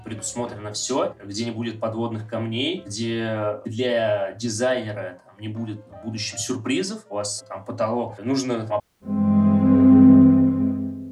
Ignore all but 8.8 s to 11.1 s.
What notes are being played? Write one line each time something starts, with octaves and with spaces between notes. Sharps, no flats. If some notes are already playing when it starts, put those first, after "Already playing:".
G2 E3 G#3 C4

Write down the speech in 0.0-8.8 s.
предусмотрено все, где не будет подводных камней, где для дизайнера там, не будет в будущем сюрпризов. У вас там потолок нужно там,